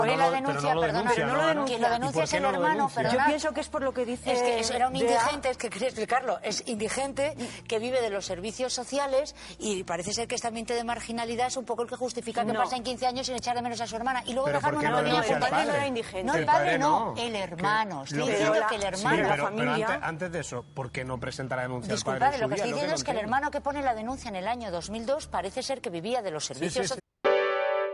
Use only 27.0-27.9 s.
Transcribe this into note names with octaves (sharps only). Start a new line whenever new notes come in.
G4 A4 B4 C#5 D5